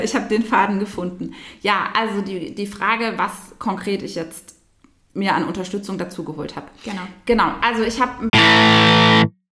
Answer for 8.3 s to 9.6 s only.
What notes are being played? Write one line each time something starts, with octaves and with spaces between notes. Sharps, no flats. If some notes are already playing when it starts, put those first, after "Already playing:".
A2 E3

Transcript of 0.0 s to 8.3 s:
ich habe den Faden gefunden. Ja, also die, die Frage, was konkret ich jetzt mir an Unterstützung dazu geholt habe. Genau. Genau, also ich habe ein